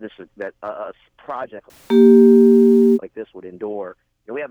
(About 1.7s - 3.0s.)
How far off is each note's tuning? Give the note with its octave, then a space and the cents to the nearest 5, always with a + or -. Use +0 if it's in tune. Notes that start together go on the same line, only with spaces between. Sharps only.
A#3 +0 G4 +0